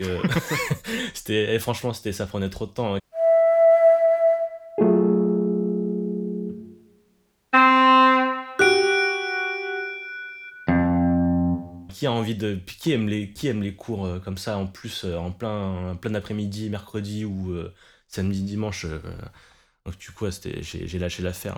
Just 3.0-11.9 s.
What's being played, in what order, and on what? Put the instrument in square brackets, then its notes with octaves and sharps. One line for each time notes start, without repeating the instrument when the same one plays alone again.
[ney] E5
[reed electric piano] F#3 A3 F4 G#4
[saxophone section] C4
[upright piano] F#4 G4 [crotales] F#6 D7
[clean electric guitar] F2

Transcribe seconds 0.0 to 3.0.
euh. c'était, et franchement, c'était, ça prenait trop de temps.